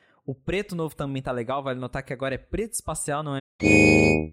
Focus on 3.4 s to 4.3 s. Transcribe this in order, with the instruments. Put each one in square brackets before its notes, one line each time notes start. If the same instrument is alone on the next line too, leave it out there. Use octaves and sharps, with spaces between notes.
[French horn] D#2 [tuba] G#2 [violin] C#7 D#7